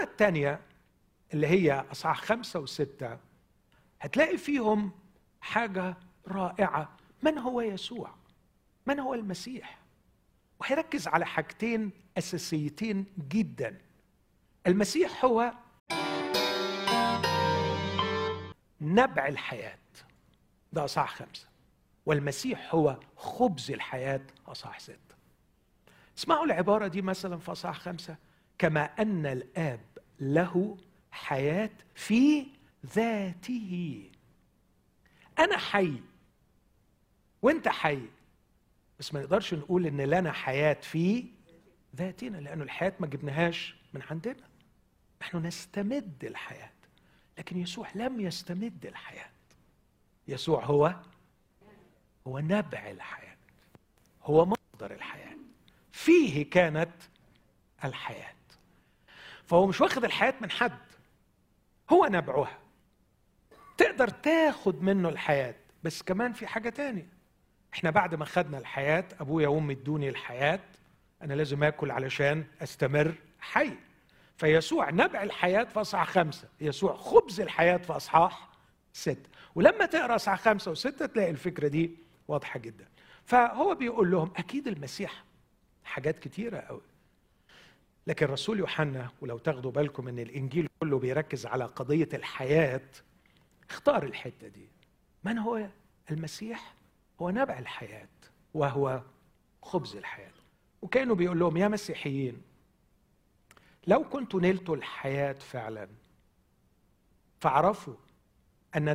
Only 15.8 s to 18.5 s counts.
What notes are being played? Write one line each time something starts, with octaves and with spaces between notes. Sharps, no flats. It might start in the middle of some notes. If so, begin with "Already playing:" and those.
D4 E4 F#4 A#4 G5
G3 G#4 B4 D#5
F#2 D#3 A#3 G4 B5
G3 G#4 A#4 C5 A#5 B5
A4 C6